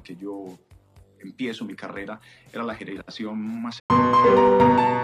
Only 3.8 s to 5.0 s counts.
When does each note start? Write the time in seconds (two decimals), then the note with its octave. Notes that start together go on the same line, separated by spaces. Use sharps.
3.90 B2 C6
4.13 C6
4.24 G3 B3
4.37 A#5
4.60 B2 A#5
4.78 A5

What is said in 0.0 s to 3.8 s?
que yo empiezo mi carrera era la generación más